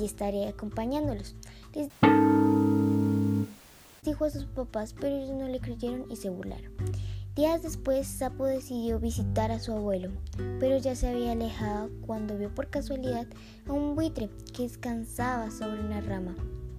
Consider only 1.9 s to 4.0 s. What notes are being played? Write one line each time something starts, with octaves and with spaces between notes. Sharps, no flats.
G#2 C#4 D#4 A4 A#4 A5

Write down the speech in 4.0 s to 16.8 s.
dijo a sus papás, pero ellos no le creyeron y se burlaron. Días después, Sapo decidió visitar a su abuelo, pero ya se había alejado cuando vio por casualidad a un buitre que descansaba sobre una rama.